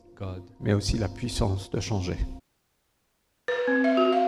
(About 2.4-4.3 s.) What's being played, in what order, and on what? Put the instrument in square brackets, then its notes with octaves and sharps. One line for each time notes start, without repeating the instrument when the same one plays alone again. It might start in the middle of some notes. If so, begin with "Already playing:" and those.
[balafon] B4
C4
E5
F#4
F5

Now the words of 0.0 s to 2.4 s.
God mais aussi la puissance de changer